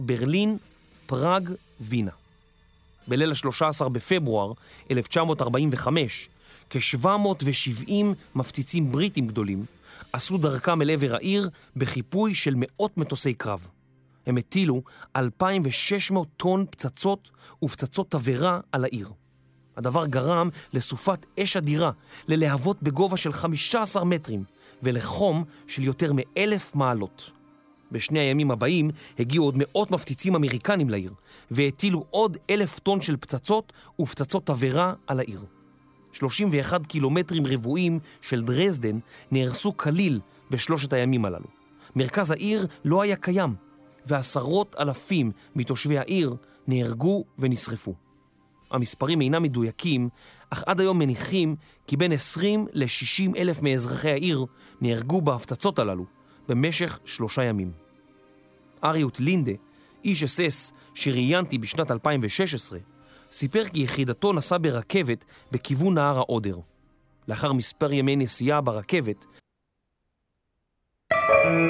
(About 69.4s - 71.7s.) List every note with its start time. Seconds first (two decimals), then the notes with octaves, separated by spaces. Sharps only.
71.11 E5 D6
71.29 C#5 D#5 D7
71.44 E3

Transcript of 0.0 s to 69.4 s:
ברלין, פראג, וינה. בליל ה-13 בפברואר 1945, כ-770 מפציצים בריטים גדולים עשו דרכם אל עבר העיר בחיפוי של מאות מטוסי קרב. הם הטילו 2,600 טון פצצות ופצצות תבערה על העיר. הדבר גרם לסופת אש אדירה, ללהבות בגובה של 15 מטרים ולחום של יותר מאלף מעלות. בשני הימים הבאים הגיעו עוד מאות מפציצים אמריקנים לעיר והטילו עוד אלף טון של פצצות ופצצות תבערה על העיר. 31 קילומטרים רבועים של דרזדן נהרסו כליל בשלושת הימים הללו. מרכז העיר לא היה קיים, ועשרות אלפים מתושבי העיר נהרגו ונשרפו. המספרים אינם מדויקים, אך עד היום מניחים כי בין 20 ל-60 אלף מאזרחי העיר נהרגו בהפצצות הללו במשך שלושה ימים. אריוט לינדה, איש אס-אס שראיינתי בשנת 2016, סיפר כי יחידתו נסע ברכבת בכיוון נהר האודר. לאחר מספר ימי נסיעה ברכבת,